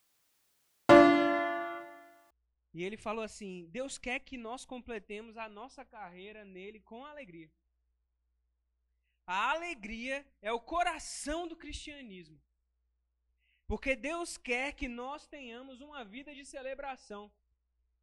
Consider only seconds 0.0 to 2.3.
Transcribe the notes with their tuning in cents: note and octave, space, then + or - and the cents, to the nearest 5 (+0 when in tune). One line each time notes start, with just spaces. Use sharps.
D4 -20 F4 -35